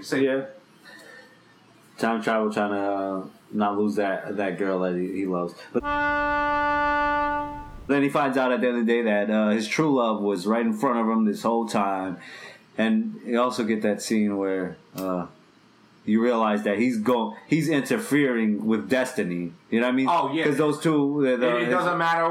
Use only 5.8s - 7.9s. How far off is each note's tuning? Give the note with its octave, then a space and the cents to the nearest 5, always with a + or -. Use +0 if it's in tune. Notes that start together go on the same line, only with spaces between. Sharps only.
D4 -5